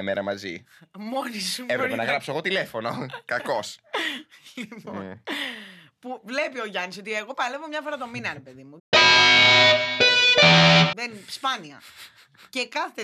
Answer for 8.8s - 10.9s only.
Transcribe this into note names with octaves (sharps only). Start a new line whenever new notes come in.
D#5 B5
B4
E3 D5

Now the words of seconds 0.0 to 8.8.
μέρα μαζί. Μόνη σου. Έπρεπε μπορεί να γράψω εγώ τηλέφωνο. Κακός. Λοιπόν, Που βλέπει ο Γιάννης ότι εγώ παλεύω μια φορά το μήνα, ρε παιδί μου.